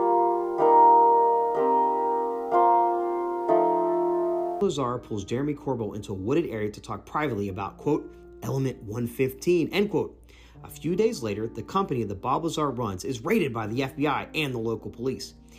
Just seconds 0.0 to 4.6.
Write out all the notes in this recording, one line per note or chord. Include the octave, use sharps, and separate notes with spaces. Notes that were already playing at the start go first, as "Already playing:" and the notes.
Already playing: G3 A#3 F4
G3 A#3 D#4 A#4
C4 G4 A#4 D#5
A#3 F4 C5
F3 A3 D#4 A4